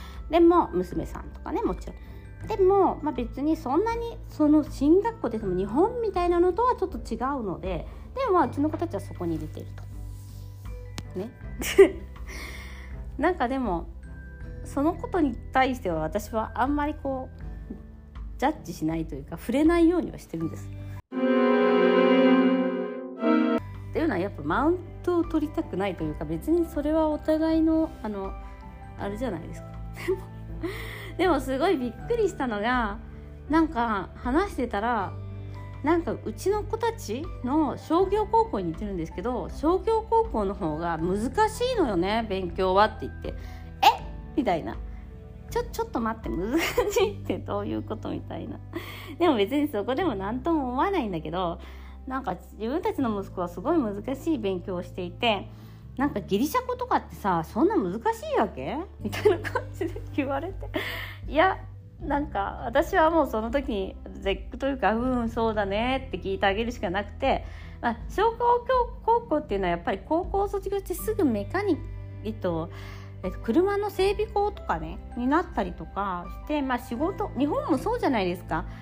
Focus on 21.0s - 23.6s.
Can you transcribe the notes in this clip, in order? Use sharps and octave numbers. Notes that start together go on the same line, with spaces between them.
F#3 B3 C4 G#4 C5
A#3 C4 D#4 A#4 E5